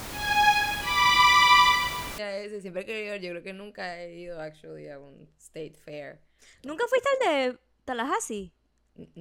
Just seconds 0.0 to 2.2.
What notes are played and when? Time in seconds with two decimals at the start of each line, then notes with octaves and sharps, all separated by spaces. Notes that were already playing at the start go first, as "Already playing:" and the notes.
0.10 G#5
0.79 B5 D6